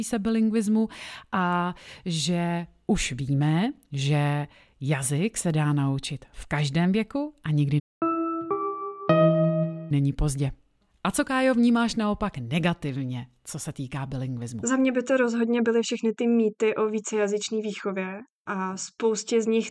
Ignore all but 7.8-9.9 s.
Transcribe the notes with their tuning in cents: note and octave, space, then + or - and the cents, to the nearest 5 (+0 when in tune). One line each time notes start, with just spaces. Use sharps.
E4 +0 E6 +0
G4 +40 D6 -15
E3 +0 D#5 +15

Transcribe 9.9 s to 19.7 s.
není pozdě. A co, Kájo, vnímáš naopak negativně, co se týká bilingvismu? Za mě by to rozhodně byly všechny ty mýty o vícejazyčné výchově a spoustě z nich